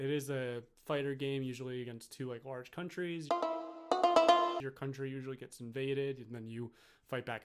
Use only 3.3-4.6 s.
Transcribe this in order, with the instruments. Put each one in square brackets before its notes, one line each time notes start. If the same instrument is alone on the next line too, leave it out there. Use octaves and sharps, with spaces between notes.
[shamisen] F4
E4
F#4
F4
E4
F4